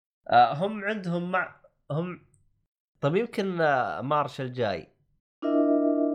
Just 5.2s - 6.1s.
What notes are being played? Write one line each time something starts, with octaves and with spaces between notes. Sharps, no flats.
D4 E4 F4 A#4 D#5 E5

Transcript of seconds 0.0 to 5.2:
آه هم عندهم مع هم طيب يمكن آه، March الجاي